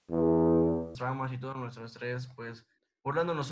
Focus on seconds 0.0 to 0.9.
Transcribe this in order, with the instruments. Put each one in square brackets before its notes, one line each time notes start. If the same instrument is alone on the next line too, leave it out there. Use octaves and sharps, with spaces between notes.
[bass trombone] E2